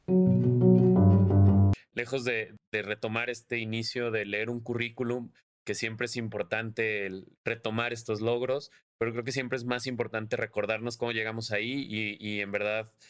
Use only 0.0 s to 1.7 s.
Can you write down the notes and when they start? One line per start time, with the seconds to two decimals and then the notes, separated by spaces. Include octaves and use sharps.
0.08 F#3
0.26 B2
0.43 B2
0.61 F#3
0.78 F#3
0.96 G2
1.13 G2
1.30 G2
1.48 G2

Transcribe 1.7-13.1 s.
lejos de, de retomar este inicio de leer un currículum que siempre es importante el retomar estos logros, pero creo que siempre es más importante recordarnos cómo llegamos ahí y, en verdad